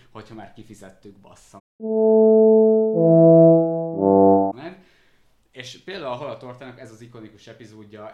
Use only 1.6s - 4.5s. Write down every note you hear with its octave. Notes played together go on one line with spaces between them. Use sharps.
A3
E3
G2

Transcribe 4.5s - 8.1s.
meg. És például a Halatortának ez az ikonikus epizódja